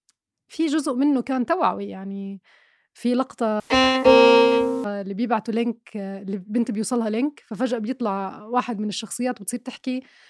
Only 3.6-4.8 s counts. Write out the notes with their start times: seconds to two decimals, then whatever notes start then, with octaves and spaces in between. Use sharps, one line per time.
3.70 C4
4.05 A#3 C4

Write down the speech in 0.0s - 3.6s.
في جزء منه كان توعوي يعني في لقطة